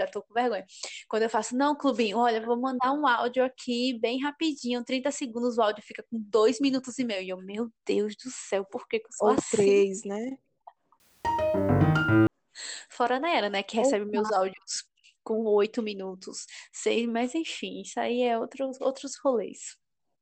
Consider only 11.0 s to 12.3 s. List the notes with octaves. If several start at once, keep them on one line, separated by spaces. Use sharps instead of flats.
A#5
D#5
G2
G1
D#3
F6
A2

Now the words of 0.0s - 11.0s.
já tô com vergonha. Quando eu faço, não, clubinho, olha, vou mandar um áudio aqui bem rapidinho, 30 segundos, o áudio fica com 2 minutos e meio. E eu, meu Deus do céu, por que que eu sou Ou assim? três, né?